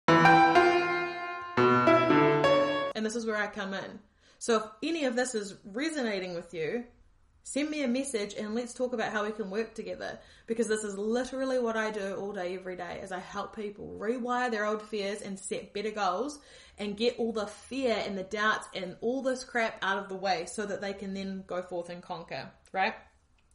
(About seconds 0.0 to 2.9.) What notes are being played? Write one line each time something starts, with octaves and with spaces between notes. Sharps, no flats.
E3
G5
F4
B2
E4
D3
C#5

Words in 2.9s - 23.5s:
And this is where I come in. So if any of this is resonating with you, send me a message and let's talk about how we can work together. Because this is literally what I do all day, every day, is I help people rewire their old fears and set better goals and get all the fear and the doubts and all this crap out of the way so that they can then go forth and conquer, right?